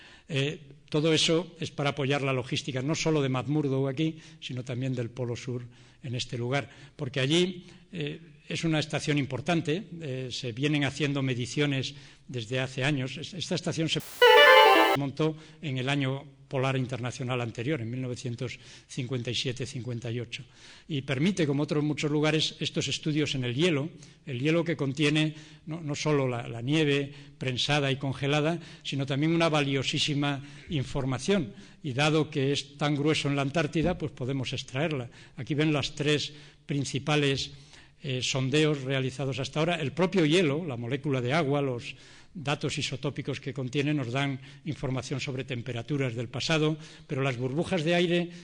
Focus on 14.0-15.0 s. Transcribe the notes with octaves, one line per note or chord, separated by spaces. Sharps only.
B4
A4
D5
C5
A4
G4
E4